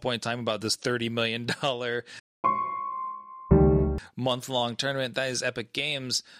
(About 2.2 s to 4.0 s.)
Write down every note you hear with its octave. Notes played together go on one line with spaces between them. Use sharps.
C6 C#6
C#2 D#3 F3 G3 A3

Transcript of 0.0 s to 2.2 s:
point in time about this thirty million dollar